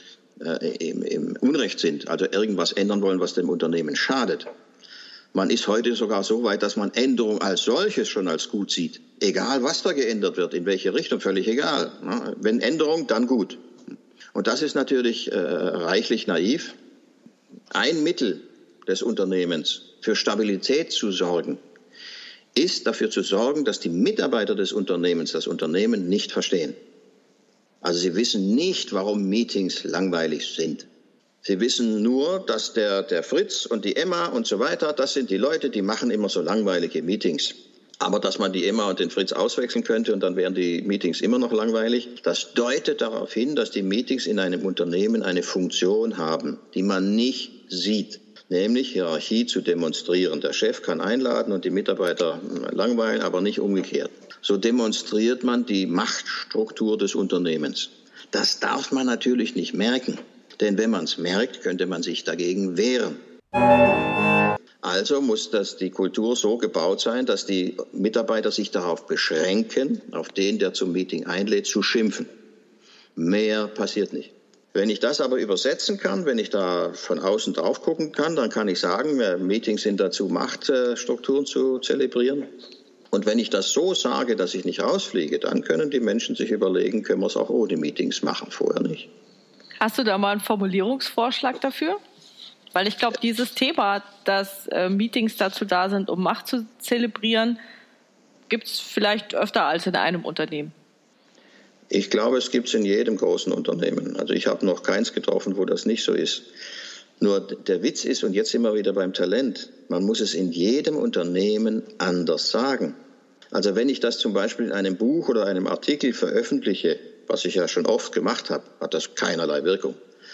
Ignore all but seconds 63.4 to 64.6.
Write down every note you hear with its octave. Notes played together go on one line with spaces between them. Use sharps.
E2 B2 G3 G#5
A5
G#2 D#3 G#3 A5
G#2 D#3 G#3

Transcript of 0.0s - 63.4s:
äh, im, im Unrecht sind, also irgendwas ändern wollen, was dem Unternehmen schadet. Man ist heute sogar so weit, dass man Änderung als solches schon als gut sieht. Egal, was da geändert wird, in welche Richtung, völlig egal. Wenn Änderung, dann gut. Und das ist natürlich äh, reichlich naiv. Ein Mittel des Unternehmens für Stabilität zu sorgen, ist dafür zu sorgen, dass die Mitarbeiter des Unternehmens das Unternehmen nicht verstehen. Also sie wissen nicht, warum Meetings langweilig sind. Sie wissen nur, dass der, der Fritz und die Emma und so weiter, das sind die Leute, die machen immer so langweilige Meetings. Aber dass man die Emma und den Fritz auswechseln könnte und dann wären die Meetings immer noch langweilig, das deutet darauf hin, dass die Meetings in einem Unternehmen eine Funktion haben, die man nicht sieht nämlich Hierarchie zu demonstrieren. Der Chef kann einladen und die Mitarbeiter langweilen, aber nicht umgekehrt. So demonstriert man die Machtstruktur des Unternehmens. Das darf man natürlich nicht merken. Denn wenn man es merkt, könnte man sich dagegen wehren.